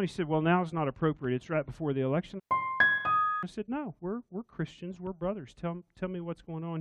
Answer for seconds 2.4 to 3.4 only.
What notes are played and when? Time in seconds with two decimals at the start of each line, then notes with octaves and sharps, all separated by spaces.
2.51 C6
2.80 G#6
3.05 D#6